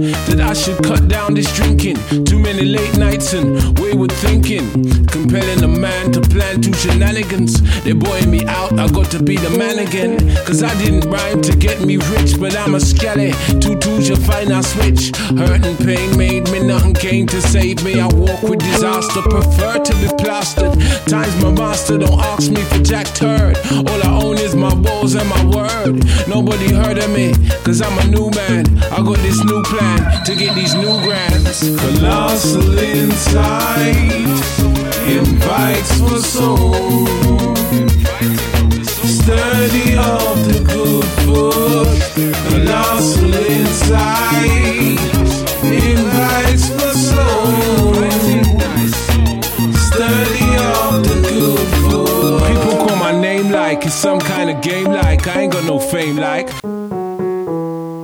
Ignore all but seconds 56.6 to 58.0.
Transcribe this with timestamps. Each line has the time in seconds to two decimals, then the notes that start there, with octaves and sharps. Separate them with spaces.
56.64 G#3
56.91 F#3
57.19 F#3
57.47 E3